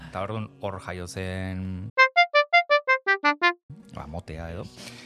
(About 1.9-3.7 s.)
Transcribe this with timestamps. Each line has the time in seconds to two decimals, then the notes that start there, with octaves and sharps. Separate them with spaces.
1.98 C5
2.17 F5
2.35 D5
2.53 F5
2.70 D5
2.88 C5
3.07 G4
3.24 D4
3.42 F4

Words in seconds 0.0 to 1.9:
Eta orduan hor jaio zen,